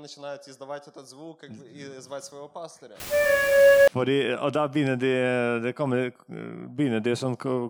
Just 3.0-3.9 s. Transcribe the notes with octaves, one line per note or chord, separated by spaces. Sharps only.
D5
C#5